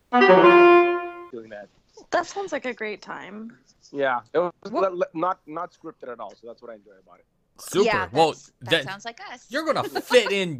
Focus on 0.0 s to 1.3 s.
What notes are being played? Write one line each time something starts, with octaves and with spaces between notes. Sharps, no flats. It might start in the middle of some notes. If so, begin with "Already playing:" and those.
B3
G4
F#3
E3
F4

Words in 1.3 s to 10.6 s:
doing that. That sounds like a great time. Yeah, it was le- le- not not scripted at all. So that's what I enjoy about it. Super. Yeah, well, that, that- sounds like us. You're gonna fit in